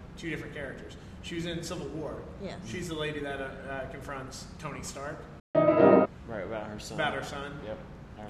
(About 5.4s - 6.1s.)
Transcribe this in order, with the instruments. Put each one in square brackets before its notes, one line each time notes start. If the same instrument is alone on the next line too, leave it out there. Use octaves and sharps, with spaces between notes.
[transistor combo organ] E3 [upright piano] D#4
[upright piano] E4
[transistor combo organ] G3 C4 F4 A#4 [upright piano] D#4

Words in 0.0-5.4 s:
two different characters. She was in Civil War. Yes. She's the lady that uh, uh, confronts Tony Stark